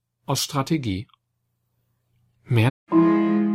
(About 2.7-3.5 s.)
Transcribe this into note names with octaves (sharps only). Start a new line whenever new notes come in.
F3 G#3 E4 C6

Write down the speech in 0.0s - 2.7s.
aus Strategie. Mehr